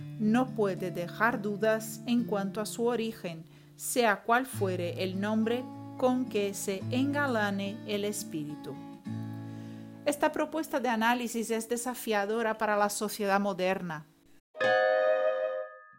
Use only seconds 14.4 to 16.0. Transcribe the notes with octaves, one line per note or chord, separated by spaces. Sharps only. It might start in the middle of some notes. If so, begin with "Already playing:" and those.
C5 D#5 F#5 D#6 G#6 A6